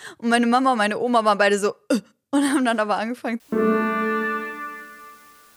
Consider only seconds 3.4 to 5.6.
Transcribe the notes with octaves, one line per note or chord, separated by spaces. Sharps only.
A3 D4